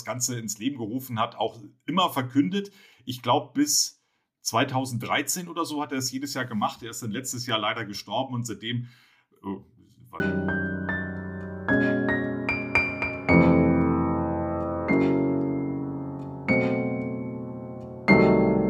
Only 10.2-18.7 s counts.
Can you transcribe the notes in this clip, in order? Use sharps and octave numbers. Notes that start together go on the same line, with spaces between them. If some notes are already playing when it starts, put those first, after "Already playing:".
Already playing: F#2 D#3 G3 F#6
G6
A6
B2 G#3 C#4 G#6
A#6
D7
D7
D7
F2 C3 E3 A3 C#7
C#3 F#3 A#3 C#4 E4 C7
B2 F#3 A3 C4 C#7
C2 C3 D#3 F#3 A3 C7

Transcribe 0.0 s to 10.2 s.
Ganze ins Leben gerufen hat, auch immer verkündet. Ich glaube, bis 2013 oder so hat er es jedes Jahr gemacht. Er ist dann letztes Jahr leider gestorben und seitdem, äh,